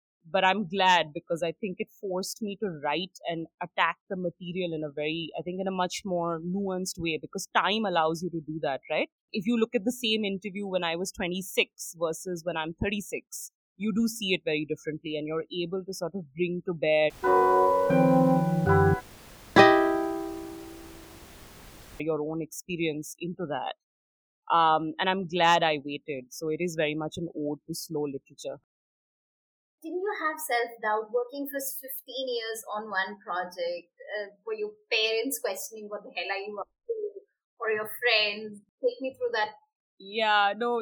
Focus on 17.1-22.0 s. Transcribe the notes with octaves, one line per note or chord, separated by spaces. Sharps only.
F#2 F#4 B4
D#3 F3 C4 G5
F#2 D3 E3 E4 G4 F#5
E4 G4 D#5